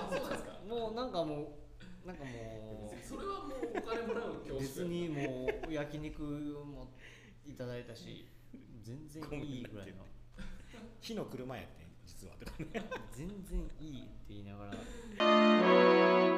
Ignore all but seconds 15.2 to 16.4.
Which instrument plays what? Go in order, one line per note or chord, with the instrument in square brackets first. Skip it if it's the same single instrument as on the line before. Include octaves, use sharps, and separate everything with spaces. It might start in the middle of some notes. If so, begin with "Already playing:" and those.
Already playing: [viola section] A3 D4 F4 D#5
F#3 B3 E4 C#5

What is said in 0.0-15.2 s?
あそうなんですか。もうなんかもうなんかもそれはもうお金もらうう恐縮別にもう焼肉もいただいたし全然いいぐらいの。火の車やってん実は。とかね全然いいって言いながら。い